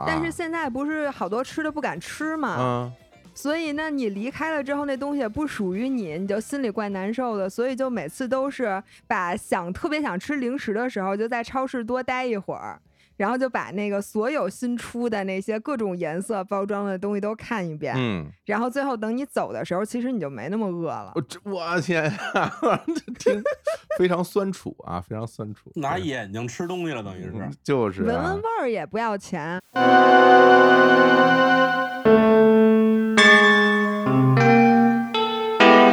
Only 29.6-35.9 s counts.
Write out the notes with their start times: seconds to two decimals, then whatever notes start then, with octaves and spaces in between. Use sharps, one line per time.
29.76 B2 E3 B3 C4 F#5
32.05 A3
33.17 G#3 C#6 A6
34.06 C3
34.37 A#3 G5
35.14 A4
35.60 G#3 B3 E4 G4